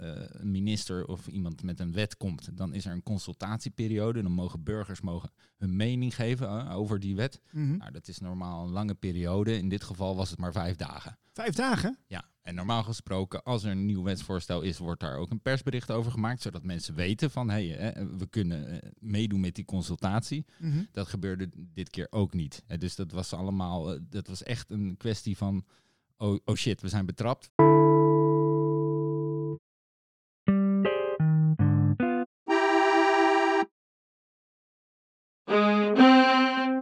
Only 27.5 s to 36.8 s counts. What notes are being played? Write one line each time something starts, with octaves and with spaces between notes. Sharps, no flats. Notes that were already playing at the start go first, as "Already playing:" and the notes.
D3 E4 A4 B5
G3
G4 G#4 C5 D5
D#3
G#2 D3
B3 F4
E4 G4 G5 A#5
G#3
C4